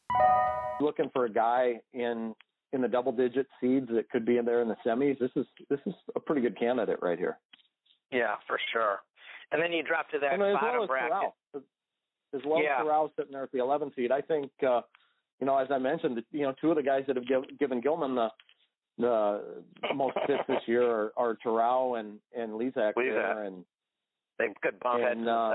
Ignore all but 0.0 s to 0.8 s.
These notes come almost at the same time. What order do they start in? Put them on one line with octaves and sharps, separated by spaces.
B5 F#5 D#5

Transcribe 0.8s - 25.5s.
looking for a guy in in the double digit seeds that could be in there in the semis, this is this is a pretty good candidate right here. Yeah, for sure. And then you drop to that I mean, bottom well bracket. Corral, as well yeah. as Corral sitting there at the 11 seed. I think, uh, you know, as I mentioned, you know, two of the guys that have give, given Gilman the the most fits this year are, are Terao and and Lizak. There, and they could bump heads in the uh,